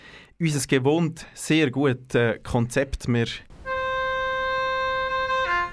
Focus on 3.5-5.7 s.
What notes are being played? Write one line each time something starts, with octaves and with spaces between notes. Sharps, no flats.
C5
C5
C5
F4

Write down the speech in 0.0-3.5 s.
unser gewohnt sehr gutes äh, Konzept. Wir